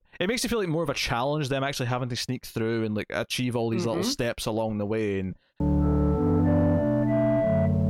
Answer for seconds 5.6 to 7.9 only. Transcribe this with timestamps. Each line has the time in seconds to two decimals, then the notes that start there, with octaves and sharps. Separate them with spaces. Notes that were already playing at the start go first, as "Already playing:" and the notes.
Already playing: D2 D3 F#3 D4
5.82 A4
6.14 F#2 E3 B3 D4
6.46 D5
6.76 B2 A3 D4
7.08 E5
7.40 F#2 D3 F#3 A3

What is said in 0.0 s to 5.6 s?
It makes it feel like more of a challenge, them actually having to sneak through and like achieve all these little Mhm. steps along the way, and